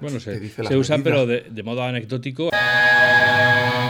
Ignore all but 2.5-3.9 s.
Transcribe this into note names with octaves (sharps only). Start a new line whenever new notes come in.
B3 D#5 G#5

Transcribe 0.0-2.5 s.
Bueno, te se, dice las se usa, medidas. pero de, de modo anecdótico,